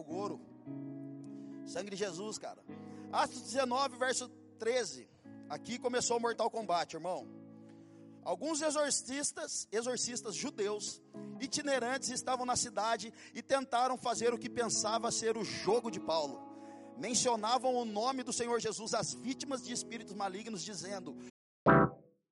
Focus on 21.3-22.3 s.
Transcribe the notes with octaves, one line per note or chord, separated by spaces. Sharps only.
D2 C#3 E3 G3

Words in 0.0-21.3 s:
Goro. Sangue de Jesus, cara. Atos 19, verso 13. Aqui começou o Mortal Kombat, irmão. Alguns exorcistas, exorcistas judeus, itinerantes, estavam na cidade e tentaram fazer o que pensava ser o jogo de Paulo. Mencionavam o nome do Senhor Jesus às vítimas de espíritos malignos, dizendo: